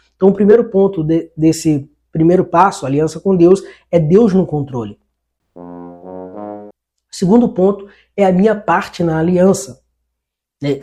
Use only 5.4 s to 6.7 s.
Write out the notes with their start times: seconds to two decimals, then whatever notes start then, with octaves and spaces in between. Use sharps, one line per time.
5.56 F2
6.02 F#2
6.33 G#2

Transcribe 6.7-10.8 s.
Segundo ponto é a minha parte na aliança. Né?